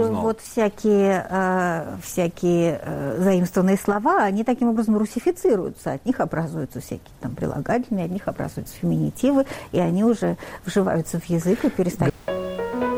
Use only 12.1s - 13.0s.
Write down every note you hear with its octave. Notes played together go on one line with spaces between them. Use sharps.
F#3 C#5
A#4
B3
B4